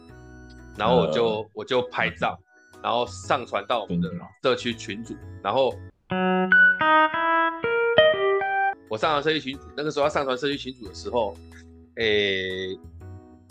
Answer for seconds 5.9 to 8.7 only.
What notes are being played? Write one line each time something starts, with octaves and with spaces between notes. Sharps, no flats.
F#3
F#6
D#4
E4
A#4
D#5
G4
G5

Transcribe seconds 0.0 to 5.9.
然后我就、呃、我就拍照，然后上传到我们的社区群组，然后